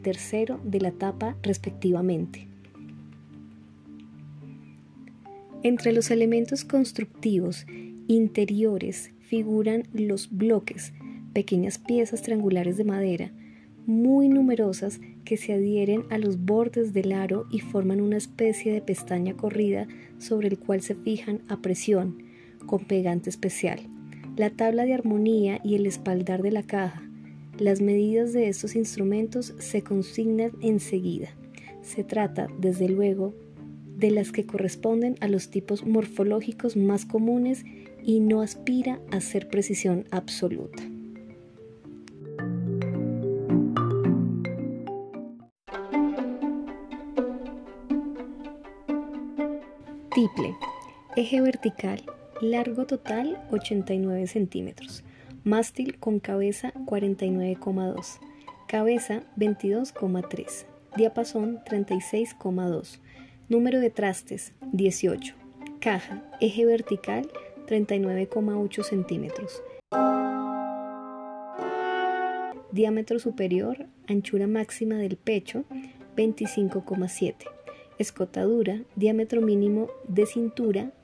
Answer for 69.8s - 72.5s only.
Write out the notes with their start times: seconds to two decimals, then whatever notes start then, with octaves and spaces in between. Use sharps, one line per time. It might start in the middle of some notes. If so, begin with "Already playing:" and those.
69.92 G#3 C4 C5
71.58 F4 F#4 A4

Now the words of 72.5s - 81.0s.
Diámetro superior, anchura máxima del pecho 25,7. Escotadura, diámetro mínimo de cintura